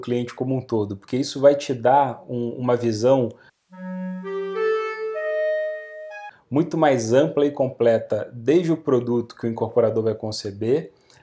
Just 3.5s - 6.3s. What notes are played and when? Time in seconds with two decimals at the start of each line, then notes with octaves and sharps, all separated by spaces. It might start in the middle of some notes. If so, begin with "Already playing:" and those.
3.71 F#3
4.23 G4
4.54 A4
5.14 D#5
6.11 G#5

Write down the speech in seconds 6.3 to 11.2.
muito mais ampla e completa, desde o produto que o incorporador vai conceber,